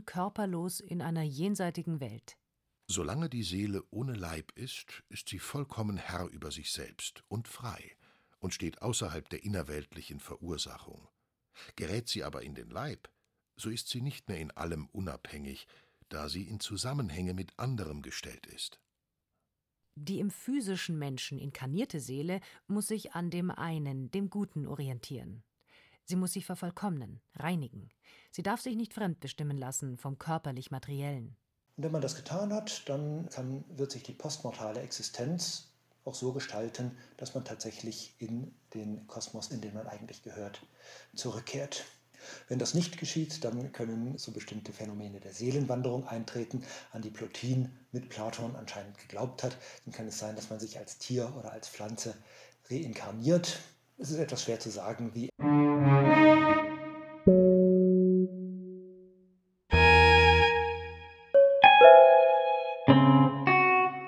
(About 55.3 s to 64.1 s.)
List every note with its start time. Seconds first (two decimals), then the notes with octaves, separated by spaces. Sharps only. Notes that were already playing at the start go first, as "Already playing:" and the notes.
55.42 D3
55.82 C#3
56.11 D#4
57.27 F#3
59.73 E2 A#4 G#5
61.34 C#5
61.64 G5 G#5
61.81 B4 C5 E5
62.88 C#3 C4
63.47 F#4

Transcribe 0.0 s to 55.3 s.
körperlos in einer jenseitigen Welt. Solange die Seele ohne Leib ist, ist sie vollkommen Herr über sich selbst und frei und steht außerhalb der innerweltlichen Verursachung. Gerät sie aber in den Leib, so ist sie nicht mehr in allem unabhängig, da sie in Zusammenhänge mit anderem gestellt ist. Die im physischen Menschen inkarnierte Seele muss sich an dem einen, dem Guten orientieren. Sie muss sich vervollkommnen, reinigen. Sie darf sich nicht fremdbestimmen lassen vom körperlich-materiellen. Und wenn man das getan hat, dann kann, wird sich die postmortale Existenz auch so gestalten, dass man tatsächlich in den Kosmos, in den man eigentlich gehört, zurückkehrt. Wenn das nicht geschieht, dann können so bestimmte Phänomene der Seelenwanderung eintreten, an die Plotin mit Platon anscheinend geglaubt hat. Dann kann es sein, dass man sich als Tier oder als Pflanze reinkarniert. Es ist etwas schwer zu sagen, wie